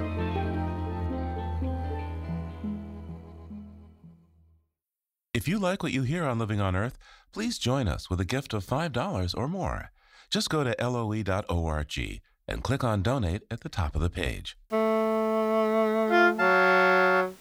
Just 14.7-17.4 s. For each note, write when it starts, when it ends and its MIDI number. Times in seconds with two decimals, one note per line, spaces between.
14.73 16.51 57
16.10 16.27 65
16.10 16.28 77
16.39 17.28 54
16.39 17.20 77
16.39 17.20 81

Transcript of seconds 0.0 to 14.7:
If you like what you hear on Living on Earth, please join us with a gift of $5 or more. Just go to loe.org and click on Donate at the top of the page.